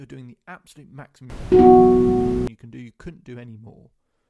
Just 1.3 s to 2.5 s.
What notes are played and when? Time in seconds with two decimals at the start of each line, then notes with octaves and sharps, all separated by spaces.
1.52 F#4
1.59 B2 B3 E4
1.76 F#3
1.92 B2
2.08 A3
2.25 B2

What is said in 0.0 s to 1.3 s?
you're doing the absolute maximum